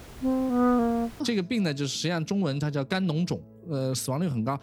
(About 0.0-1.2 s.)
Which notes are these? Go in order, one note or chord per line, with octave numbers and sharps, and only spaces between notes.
C4
B3
A#3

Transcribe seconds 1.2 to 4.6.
这个病呢，就是实际上中文它叫肝脓肿，呃，死亡率很高。